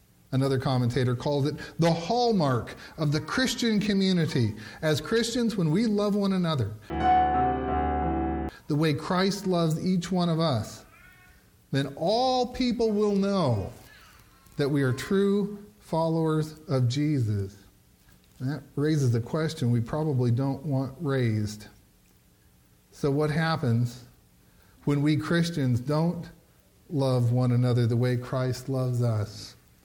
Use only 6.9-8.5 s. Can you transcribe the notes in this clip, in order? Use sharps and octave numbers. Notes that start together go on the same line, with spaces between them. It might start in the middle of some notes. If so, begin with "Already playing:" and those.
Already playing: D2 E3
D2 F#5
C3
D2
E3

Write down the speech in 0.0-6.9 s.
Another commentator calls it the hallmark of the Christian community. As Christians, when we love one another